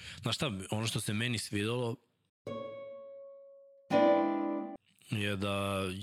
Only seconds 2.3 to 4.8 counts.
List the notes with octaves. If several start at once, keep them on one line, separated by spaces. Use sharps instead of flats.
C#5
G#3 C4 D4 E4 B4 D5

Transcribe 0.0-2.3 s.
znaš šta, ono što se meni svidalo